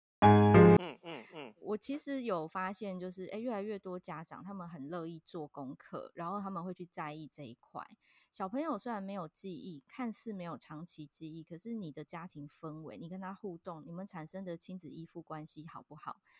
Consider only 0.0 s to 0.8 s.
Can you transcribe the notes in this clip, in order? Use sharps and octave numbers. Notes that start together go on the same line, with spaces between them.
G#2 G#5
F3 G#3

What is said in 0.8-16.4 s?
嗯嗯嗯。我其实有发现，就是哎，越来越多家长他们很乐意做功课，然后他们会去在意这一块。小朋友虽然没有记忆，看似没有长期记忆，可是你的家庭氛围，你跟他互动，你们产生的亲子依附关系好不好，